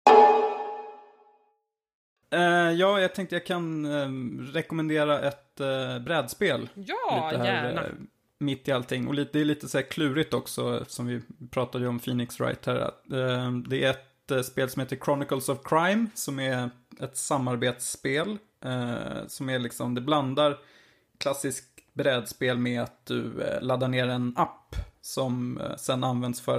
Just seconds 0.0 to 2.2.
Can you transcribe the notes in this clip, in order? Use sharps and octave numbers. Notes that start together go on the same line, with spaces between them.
A4 D5 G#5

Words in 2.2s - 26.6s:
Eh, ja, jag tänkte jag kan eh, rekommendera ett uh, brädspel. Ja, lite här, gärna. eh, mitt i allting. Och lite, det är lite så här klurigt också, som vi pratade ju om Phoenix Wright här. Eh, det är ett eh, spel som heter Chronicles of Crime, som är ett samarbetsspel. eh, som är liksom, det blandar klassiskt brädspel med att du eh, laddar ner en app som eh, sen används för